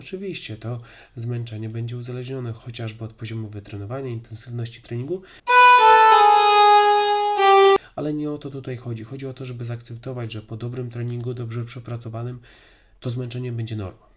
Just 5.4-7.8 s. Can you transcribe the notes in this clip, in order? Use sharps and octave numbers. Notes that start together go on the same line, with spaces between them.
B4
A4
G#4
G4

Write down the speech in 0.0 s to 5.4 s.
Oczywiście to zmęczenie będzie uzależnione chociażby od poziomu wytrenowania, intensywności treningu,